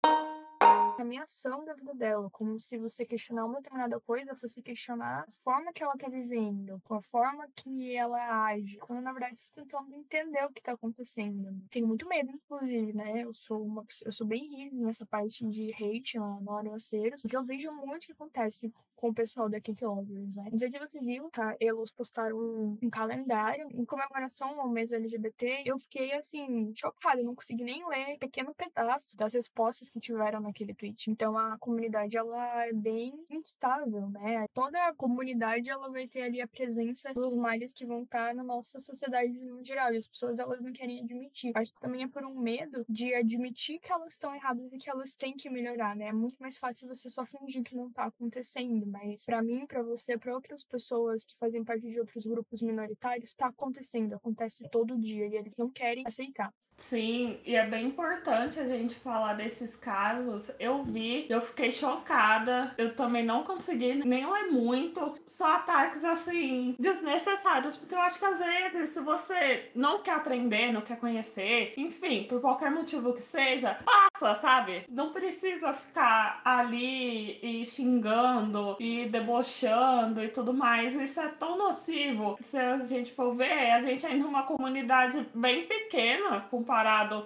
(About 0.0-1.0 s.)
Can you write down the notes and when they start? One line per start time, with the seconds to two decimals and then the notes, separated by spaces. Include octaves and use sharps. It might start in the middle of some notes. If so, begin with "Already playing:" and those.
0.04 D#4
0.61 G#3 G#5 A#5